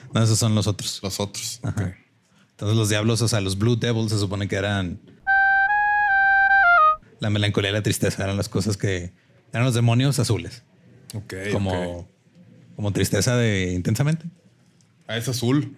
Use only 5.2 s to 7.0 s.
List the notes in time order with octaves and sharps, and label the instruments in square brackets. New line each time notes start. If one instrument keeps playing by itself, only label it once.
[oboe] G5
G#5
G5
G5
F5
D#5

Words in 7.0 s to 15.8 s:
la melancolía y la tristeza, eran las cosas que eran los demonios azules, Ok. como, como tristeza de intensamente. Ah, es azul.